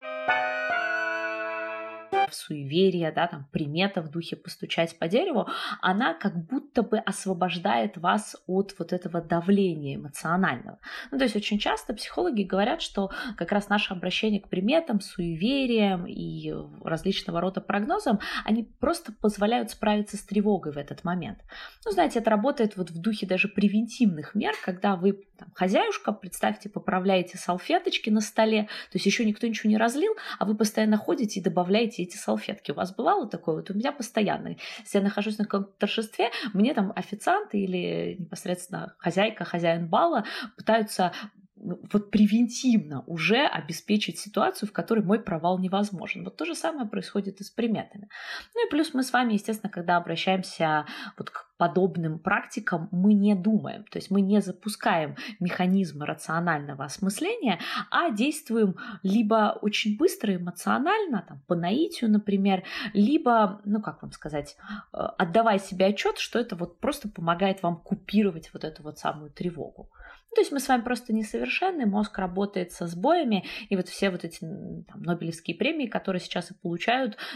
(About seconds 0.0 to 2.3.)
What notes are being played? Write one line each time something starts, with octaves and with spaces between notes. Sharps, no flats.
C4 D#5
F#5 A5 D#6 F#6
A2 E4 F5
G#2 F3 G#3 G4 G5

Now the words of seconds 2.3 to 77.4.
в суеверие, да, там, примета в духе постучать по дереву, она как будто бы освобождает вас от вот этого давления эмоционального. Ну, то есть очень часто психологи говорят, что как раз наше обращение к приметам, суевериям и различного рода прогнозам, они просто позволяют справиться с тревогой в этот момент. Ну, знаете, это работает вот в духе даже превентивных мер, когда вы там, хозяюшка, представьте, поправляете салфеточки на столе, то есть еще никто ничего не разлил, а вы постоянно ходите добавляете эти салфетки. У вас бывало такое? Вот у меня постоянно. Если я нахожусь на каком-то торжестве, мне там официанты или непосредственно хозяйка, хозяин бала пытаются ну, вот превентивно уже обеспечить ситуацию, в которой мой провал невозможен. Вот то же самое происходит и с приметами. Ну и плюс мы с вами, естественно, когда обращаемся вот к подобным практикам, мы не думаем, то есть мы не запускаем механизмы рационального осмысления, а действуем либо очень быстро эмоционально, там, по наитию, например, либо, ну как вам сказать, э, отдавая себе отчет, что это вот просто помогает вам купировать вот эту вот самую тревогу. Ну, то есть мы с вами просто несовершенны, мозг работает со сбоями, и вот все вот эти там, Нобелевские премии, которые сейчас и получают